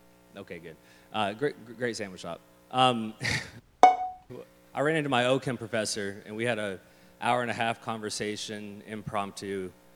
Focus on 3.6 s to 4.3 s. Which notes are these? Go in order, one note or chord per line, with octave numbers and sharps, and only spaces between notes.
F#5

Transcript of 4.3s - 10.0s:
I ran into my OChem professor, and we had a hour and a half conversation, impromptu,